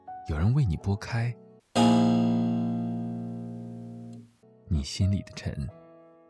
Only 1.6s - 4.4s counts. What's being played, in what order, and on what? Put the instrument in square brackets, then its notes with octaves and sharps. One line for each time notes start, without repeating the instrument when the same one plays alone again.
[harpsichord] A#1 F3 D#4 E4 G#5